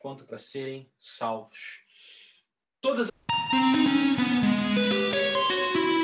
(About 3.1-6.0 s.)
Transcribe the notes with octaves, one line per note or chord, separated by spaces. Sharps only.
A#5
C4
D#4
C#4
B3
G#3
B4
G4
C#5
C6
F#4
E4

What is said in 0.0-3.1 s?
quanto para serem salvos. Todas